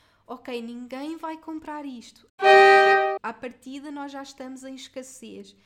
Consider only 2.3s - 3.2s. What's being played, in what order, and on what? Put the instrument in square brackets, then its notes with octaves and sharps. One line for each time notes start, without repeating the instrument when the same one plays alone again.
[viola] G4 D#5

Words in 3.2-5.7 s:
À partida, nós já estamos em escassez.